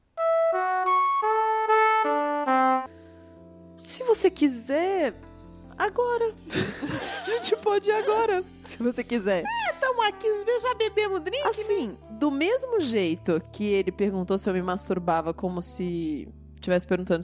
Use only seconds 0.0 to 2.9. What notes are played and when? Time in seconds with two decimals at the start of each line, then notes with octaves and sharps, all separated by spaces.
0.18 E5
0.53 F#4
0.86 C#6
1.23 A4
1.68 A4
2.05 D4
2.47 C4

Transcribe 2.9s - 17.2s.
Se você quiser, agora. A gente pode ir agora, se você quiser. Tamo aqui, os meus já bebemos drink. Assim, do mesmo jeito que ele perguntou se eu me masturbava como se estivesse perguntando